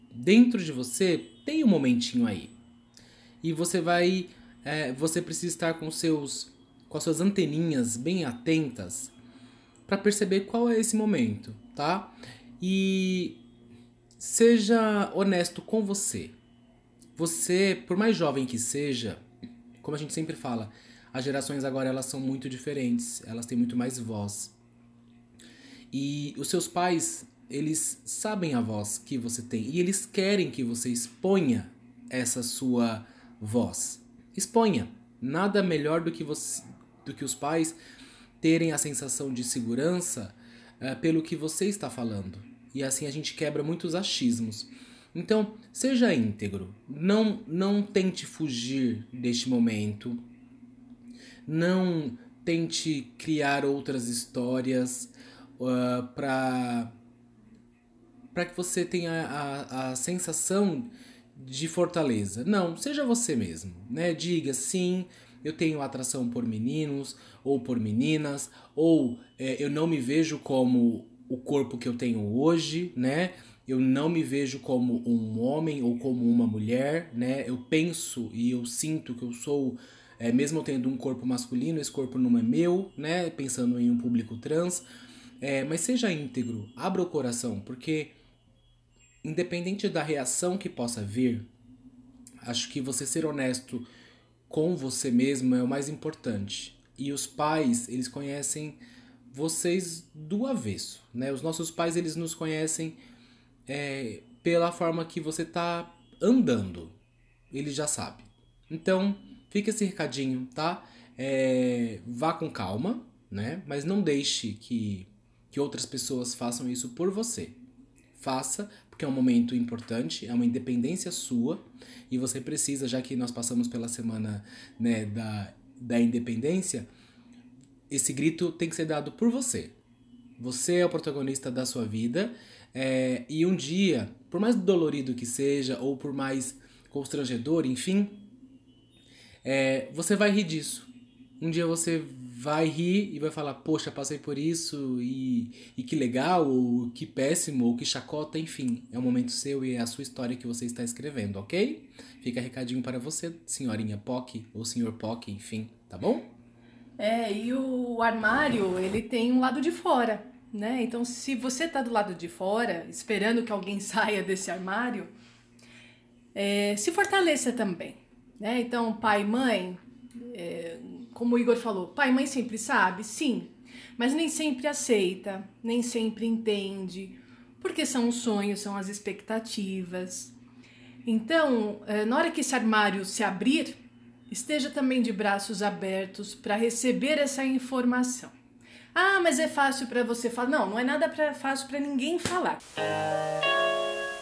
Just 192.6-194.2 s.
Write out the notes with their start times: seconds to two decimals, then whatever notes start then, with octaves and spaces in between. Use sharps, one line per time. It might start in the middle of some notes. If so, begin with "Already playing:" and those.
192.78 G#2 D#3
193.11 D5
193.43 G#3 F4 C#5 E5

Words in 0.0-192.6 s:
Dentro de você tem um momentinho aí. E você vai. é, você precisa estar com seus. Com as suas anteninhas bem atentas para perceber qual é esse momento, tá? E seja honesto com você. Você, por mais jovem que seja, como a gente sempre fala, as gerações agora elas são muito diferentes, elas têm muito mais voz. E os seus pais, eles sabem a voz que você tem e eles querem que você exponha essa sua voz. Exponha. Nada melhor do que você, do que os pais terem a sensação de segurança eh, pelo que você está falando. E assim a gente quebra muitos achismos. Então, seja íntegro. Não, não tente fugir deste momento. Não tente criar outras histórias uh, para para que você tenha a, a sensação de fortaleza. Não, seja você mesmo, né? Diga sim, eu tenho atração por meninos ou por meninas, ou é, eu não me vejo como o corpo que eu tenho hoje, né? Eu não me vejo como um homem ou como uma mulher, né? Eu penso e eu sinto que eu sou, é, mesmo tendo um corpo masculino, esse corpo não é meu, né? Pensando em um público trans. É, mas seja íntegro, abra o coração, porque independente da reação que possa vir, acho que você ser honesto com você mesmo é o mais importante. E os pais, eles conhecem vocês do avesso, né? Os nossos pais, eles nos conhecem é, pela forma que você tá andando. Ele já sabe. Então, fica esse recadinho, tá? É, vá com calma, né? Mas não deixe que, que outras pessoas façam isso por você. Faça, porque é um momento importante, é uma independência sua, e você precisa, já que nós passamos pela semana né, da, da independência, esse grito tem que ser dado por você. Você é o protagonista da sua vida, é, e um dia, por mais dolorido que seja, ou por mais constrangedor, enfim, é, você vai rir disso. Um dia você vai rir e vai falar, poxa, passei por isso e, e que legal, ou que péssimo, ou que chacota, enfim. É o momento seu e é a sua história que você está escrevendo, ok? Fica recadinho para você, senhorinha POC ou senhor POC, enfim, tá bom? É, e o armário, ele tem um lado de fora, né? Então, se você tá do lado de fora, esperando que alguém saia desse armário, é, se fortaleça também, né? Então, pai mãe, é, como o Igor falou, pai e mãe sempre sabe, sim, mas nem sempre aceita, nem sempre entende, porque são os sonhos, são as expectativas. Então, é, na hora que esse armário se abrir, esteja também de braços abertos para receber essa informação. Ah, mas é fácil para você falar. Não, não é nada pra, fácil para ninguém falar.